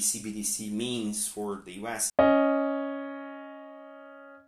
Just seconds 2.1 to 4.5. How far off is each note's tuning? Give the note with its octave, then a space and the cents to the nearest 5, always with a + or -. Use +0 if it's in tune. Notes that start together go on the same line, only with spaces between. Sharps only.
C#4 +0 D#5 +0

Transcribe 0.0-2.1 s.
CBDC means for the US